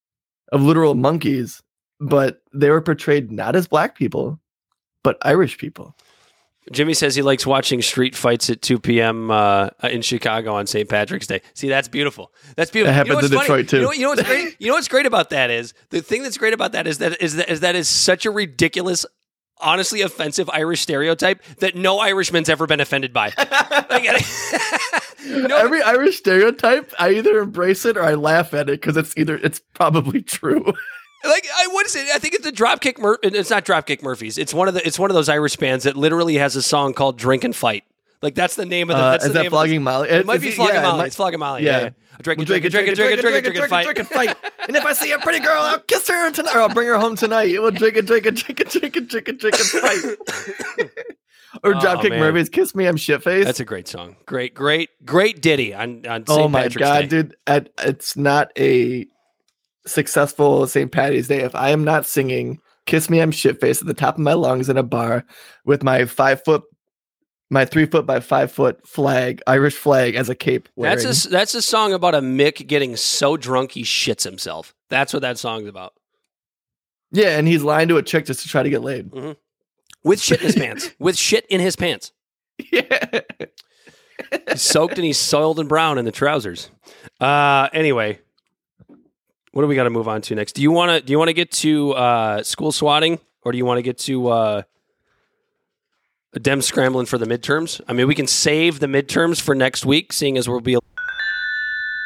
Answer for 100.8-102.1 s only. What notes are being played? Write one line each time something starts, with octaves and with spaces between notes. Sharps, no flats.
F#6
G6
A6
A6